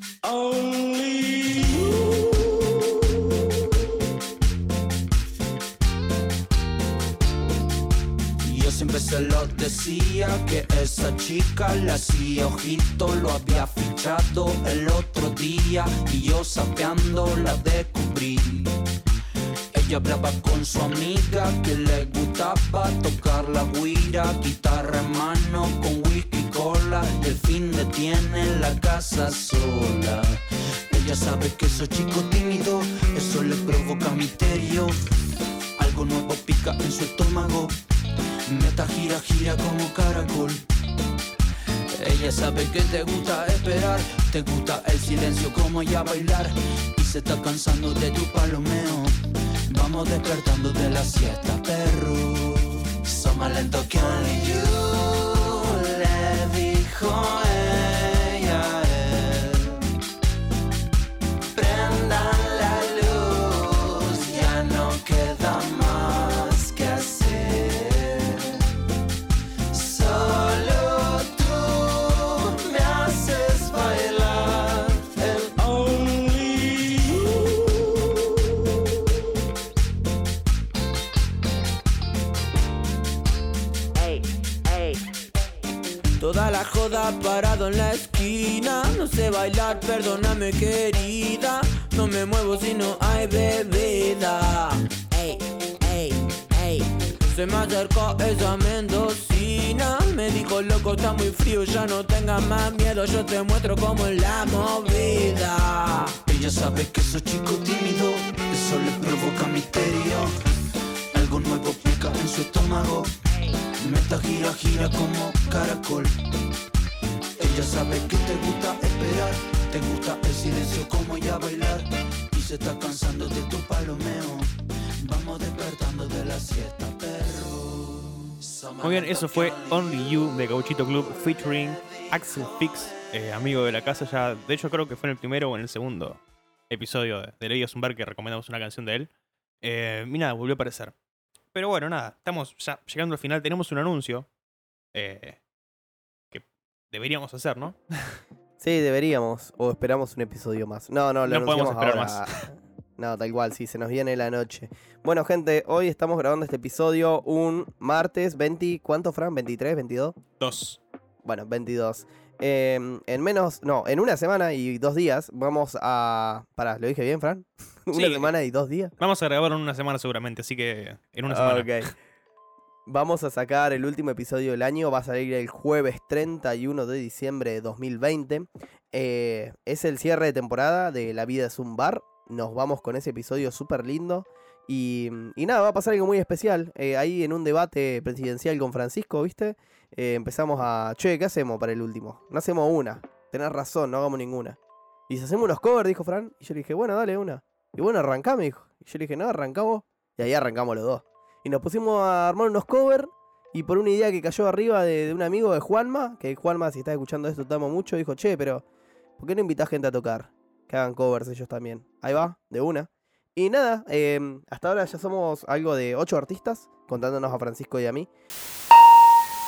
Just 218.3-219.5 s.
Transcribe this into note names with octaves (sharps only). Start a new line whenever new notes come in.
A#5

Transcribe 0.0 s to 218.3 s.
Yo siempre se lo decía que esa chica la hacía ojito, lo había fichado el otro día y yo sapeando la descubrí. Ella hablaba con su amiga que le gustaba tocar la guira, guitarra en mano con whisky cola. Y el fin de tiene la casa sola. Ella sabe que soy chico tímido, eso le provoca misterio. Algo nuevo pica en su estómago. Meta gira, gira como caracol. Ella sabe que te gusta esperar, te gusta el silencio como ella bailar y se está cansando de tu palomeo. Vamos despertando de la siesta, perro. Son más lento que only you, le dijo ella Toda la joda parado en la esquina. No sé bailar, perdóname querida. No me muevo si no hay bebida. Ey, ey, ey. Se me acercó esa mendocina. Me dijo loco está muy frío Ya no tengas más miedo. Yo te muestro cómo es la movida Ella sabe que soy chico tímido Eso le provoca misterio. Algo nuevo en su estómago. Meta gira, gira como caracol. Ella sabe que te gusta esperar, te gusta el silencio como ya bailar. Y se está cansando de tu palomeo. Vamos despertando de la siesta, perro. Muy bien, eso fue Only You de Gauchito Club featuring Axel Fix, eh, amigo de la casa ya. De hecho, creo que fue en el primero o en el segundo episodio de, de Ley Zumbar que recomendamos una canción de él. Eh, y nada, volvió a aparecer. Pero bueno, nada, estamos ya llegando al final. Tenemos un anuncio eh, que deberíamos hacer, ¿no? Sí, deberíamos. O esperamos un episodio más. No, no, lo No podemos esperar ahora. No, tal cual, sí, se nos viene la noche. Bueno, gente, hoy estamos grabando este episodio un martes 20. ¿Cuánto, Fran? ¿23? ¿22? Dos. Bueno, 22. Eh, en menos, no, en una semana y dos días vamos a... Pará, ¿lo dije bien, Fran? una Sí. semana y dos días. Vamos a grabar en una semana seguramente, así que en una semana. Ok. Vamos a sacar el último episodio del año. Va a salir el jueves 31 de diciembre de 2020. Eh, es el cierre de temporada de La vida es un bar. Nos vamos con ese episodio súper lindo. Y, nada, va a pasar algo muy especial. Eh, ahí en un debate presidencial con Francisco, ¿viste? Eh, empezamos a. Che, ¿qué hacemos para el último? No hacemos una. Tenés razón, no hagamos ninguna. Y si hacemos unos covers, dijo Fran. Y yo le dije, bueno, dale una. Y bueno, arrancame, dijo. Y yo le dije, no, arrancamos. Y ahí arrancamos los dos. Y nos pusimos a armar unos covers. Y por una idea que cayó arriba de, de un amigo de Juanma, que Juanma, si estás escuchando esto, te amo mucho, dijo, che, pero ¿por qué no invitas gente a tocar? Que hagan covers ellos también. Ahí va, de una. Y nada, eh, hasta ahora ya somos algo de ocho artistas, contándonos a Francisco y a mí,